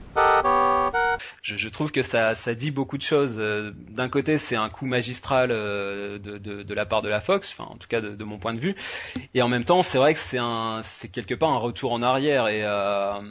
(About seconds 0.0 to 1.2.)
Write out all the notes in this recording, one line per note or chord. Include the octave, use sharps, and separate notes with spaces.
G4 A4 A#4 D#5 F#5
B3 G4 C#5
A#4 F#5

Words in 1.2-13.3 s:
Je, trouve que ça dit beaucoup de choses. Euh, d'un côté, c'est un coup magistral euh, de, la part de la Fox, enfin en tout cas de, mon point de vue, et en même temps, c'est vrai que c'est quelque part un retour en arrière et,